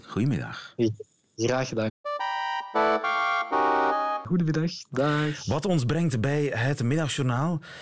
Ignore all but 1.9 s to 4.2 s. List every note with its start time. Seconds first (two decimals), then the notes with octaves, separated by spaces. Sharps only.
2.05 D5
2.20 G5 A#5 B5
2.75 A3 E4 A4 B4 D5 F#5
3.04 F5 G5 C#6 D6 F6
3.52 C#4 D#4 F#4 G4 A#4
3.91 D#5 G#5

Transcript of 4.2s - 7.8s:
Goedemiddag. Dag. Wat ons brengt bij het middagjournaal.